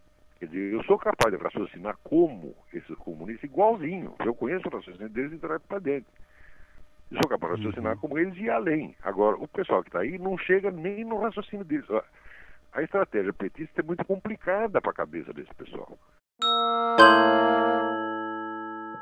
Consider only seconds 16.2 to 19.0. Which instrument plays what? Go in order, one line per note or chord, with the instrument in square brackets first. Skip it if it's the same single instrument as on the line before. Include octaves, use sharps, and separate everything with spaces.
[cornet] A#3 [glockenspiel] E6
[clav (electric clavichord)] A2 [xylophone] C#5 C6 G6 [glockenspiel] A5 G#6 F#7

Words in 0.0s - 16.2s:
Quer dizer, eu sou capaz de raciocinar como esses comunistas, igualzinho. Eu conheço o raciocínio deles e trago para dentro. Eu sou capaz de raciocinar uhum. como eles e além. Agora, o pessoal que está aí não chega nem no raciocínio deles. A estratégia petista é muito complicada para a cabeça desse pessoal.